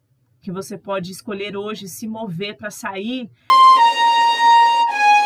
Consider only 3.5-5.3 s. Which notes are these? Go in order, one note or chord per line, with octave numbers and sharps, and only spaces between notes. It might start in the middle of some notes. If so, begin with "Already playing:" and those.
Already playing: C6
A#5
G#5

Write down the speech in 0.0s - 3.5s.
Que você pode escolher hoje se mover para sair